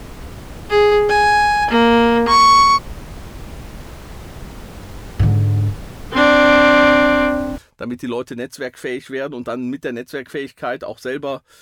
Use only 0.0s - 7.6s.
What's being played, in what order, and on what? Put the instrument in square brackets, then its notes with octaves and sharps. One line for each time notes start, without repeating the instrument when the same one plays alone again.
[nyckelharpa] G#4
G#5
A#3
C#6
[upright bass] G#2 D3
[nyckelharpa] C4 D4